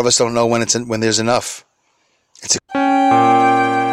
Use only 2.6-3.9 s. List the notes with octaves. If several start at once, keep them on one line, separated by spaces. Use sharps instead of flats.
C#4 G5
A#2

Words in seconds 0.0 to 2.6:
of us don't know when it's when there's enough. It's a